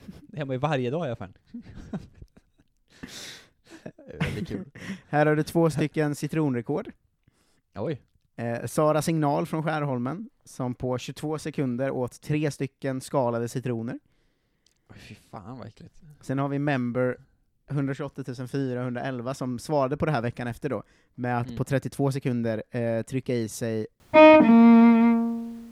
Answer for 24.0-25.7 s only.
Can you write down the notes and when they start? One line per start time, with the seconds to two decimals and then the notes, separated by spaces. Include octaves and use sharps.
24.14 D#4
24.43 A#3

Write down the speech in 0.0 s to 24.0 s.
Det har man ju varje dag i alla fall. Det är Väldigt kul. Här har du två stycken citronrekord. Oj. Eh, Sara Signal från Skärholmen, som på 22 sekunder åt tre stycken skalade citroner. Oj, fy fan vad äckligt. Sen har vi Member 128 411 som svarade på det här veckan efter då, med att Mm. på 32 sekunder eh, trycka i sig